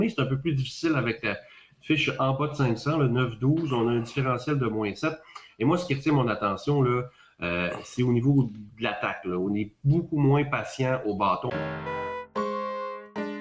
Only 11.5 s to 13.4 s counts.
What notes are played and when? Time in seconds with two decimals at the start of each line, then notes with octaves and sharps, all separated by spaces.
11.51 F1 D#3 C#5
11.86 B4
12.36 G#3 C5 C#6
13.16 G#3 D4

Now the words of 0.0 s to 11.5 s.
mai, c'est un peu plus difficile avec la fiche en bas de 500, le 9-12. On a un différentiel de moins 7. Et moi, ce qui retient mon attention, là, euh, c'est au niveau de l'attaque. On est beaucoup moins patient au bâton.